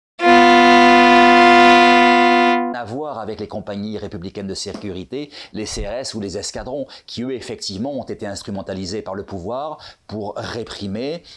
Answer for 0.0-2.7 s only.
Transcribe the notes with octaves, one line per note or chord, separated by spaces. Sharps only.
B3 F4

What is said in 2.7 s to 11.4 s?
à voir avec les compagnies républicaines de sécurité, les CRS ou les escadrons, qui eux, effectivement, ont été instrumentalisés par le pouvoir pour réprimer,